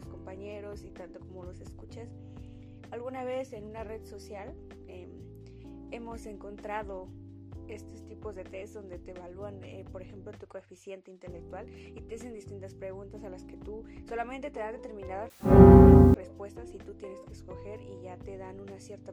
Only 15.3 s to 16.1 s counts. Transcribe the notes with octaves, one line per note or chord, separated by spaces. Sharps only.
B1 F2 C#3 G3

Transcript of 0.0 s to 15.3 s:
los compañeros y tanto como los escuchas, alguna vez en una red social em, hemos encontrado estos tipos de test donde te evalúan, eh, por ejemplo, tu coeficiente intelectual y te hacen distintas preguntas a las que tú solamente te dan determinadas